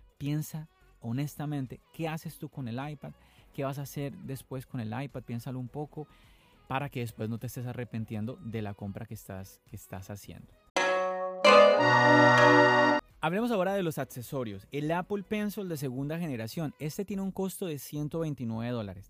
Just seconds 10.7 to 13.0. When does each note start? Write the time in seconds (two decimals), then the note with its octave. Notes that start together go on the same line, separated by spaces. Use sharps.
10.76 F#3
11.44 G#3 B3 C5 D5
11.79 B2 D4 A#5
12.37 F#3